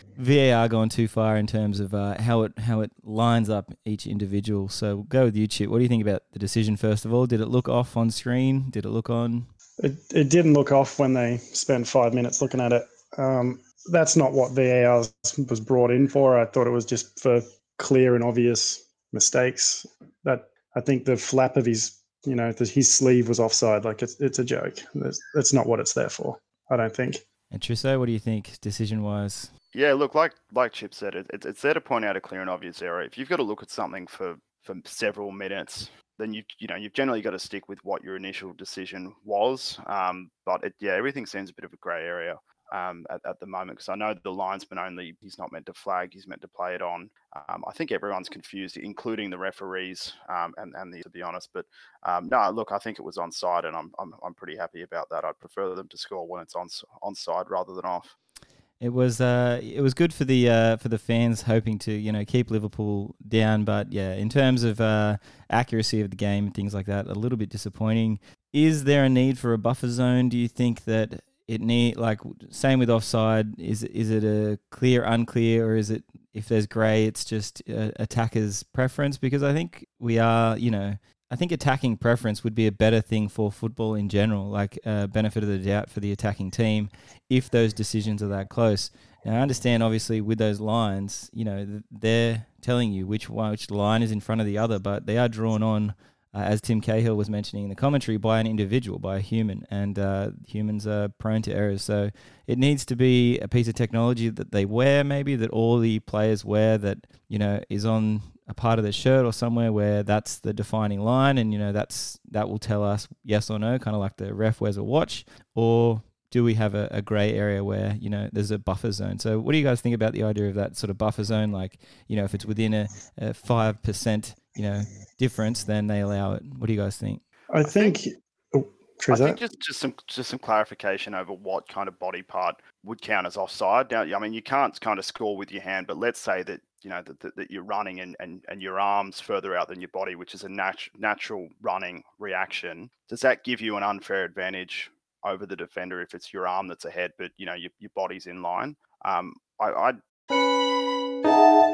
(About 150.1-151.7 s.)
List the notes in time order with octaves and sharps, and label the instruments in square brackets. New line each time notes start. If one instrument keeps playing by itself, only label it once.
[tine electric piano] C#4 B4 C#7 [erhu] B5
[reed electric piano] D#4 [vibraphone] G#4 E5 F#5 [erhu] A5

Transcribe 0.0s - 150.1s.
VAR gone too far in terms of uh, how it how it lines up each individual? So we'll go with you, Chip. What do you think about the decision? First of all, did it look off on screen? Did it look on? It, it didn't look off when they spent five minutes looking at it. Um, that's not what VAR was brought in for. I thought it was just for clear and obvious mistakes. That I think the flap of his you know, his sleeve was offside. Like it's it's a joke. That's, that's not what it's there for. I don't think. And Trisso, what do you think decision wise? Yeah, look, like like Chip said, it, it's there to point out a clear and obvious error. If you've got to look at something for for several minutes, then you you know you've generally got to stick with what your initial decision was. Um, but it, yeah, everything seems a bit of a grey area um, at, at the moment because I know the linesman only he's not meant to flag, he's meant to play it on. Um, I think everyone's confused, including the referees um, and and the, to be honest. But um, no, look, I think it was onside, and I'm, I'm I'm pretty happy about that. I'd prefer them to score when it's on onside rather than off. It was uh, it was good for the uh, for the fans hoping to you know keep Liverpool down, but yeah, in terms of uh, accuracy of the game and things like that, a little bit disappointing. Is there a need for a buffer zone? Do you think that it need like same with offside? Is is it a clear unclear or is it if there's grey, it's just uh, attacker's preference? Because I think we are you know I think attacking preference would be a better thing for football in general, like uh, benefit of the doubt for the attacking team, if those decisions are that close. Now, I understand, obviously, with those lines, you know, they're telling you which one, which line is in front of the other, but they are drawn on uh, as Tim Cahill was mentioning in the commentary, by an individual, by a human, and uh, humans are prone to errors. So it needs to be a piece of technology that they wear, maybe that all the players wear, that you know is on a part of their shirt or somewhere where that's the defining line, and you know that's that will tell us yes or no, kind of like the ref wears a watch, or do we have a, a grey area where you know there's a buffer zone? So what do you guys think about the idea of that sort of buffer zone? Like you know if it's within a five percent you know difference, then they allow it. What do you guys think? I think. Oh, I think just, just some just some clarification over what kind of body part would count as offside. Now, I mean, you can't kind of score with your hand, but let's say that you know that, that, that you're running and, and, and your arms further out than your body, which is a nat- natural running reaction. Does that give you an unfair advantage over the defender if it's your arm that's ahead, but you know your, your body's in line? Um, I, I